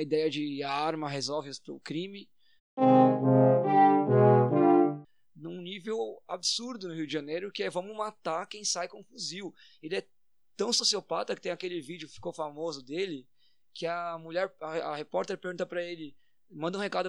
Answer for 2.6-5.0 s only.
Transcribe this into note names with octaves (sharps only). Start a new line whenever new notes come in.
C3 D#3 G#3 C4
C3 F3 G#3
D3 G3 G4
B2 G#3
D3 G3 F4